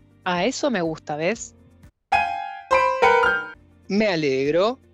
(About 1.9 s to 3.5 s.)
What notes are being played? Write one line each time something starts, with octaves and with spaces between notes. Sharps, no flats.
F5 G5 G#5 D#7
C5 B5 D7
A#4 B4 G5 C#7
F6 G6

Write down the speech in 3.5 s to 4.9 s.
Me alegro.